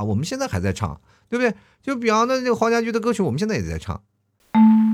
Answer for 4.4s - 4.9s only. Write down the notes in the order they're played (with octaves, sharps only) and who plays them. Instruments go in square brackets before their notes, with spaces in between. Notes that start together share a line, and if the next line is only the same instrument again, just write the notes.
[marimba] A3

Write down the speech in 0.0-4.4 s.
我们现在还在唱，对不对？就比方那那个黄家驹的歌曲，我们现在也在唱，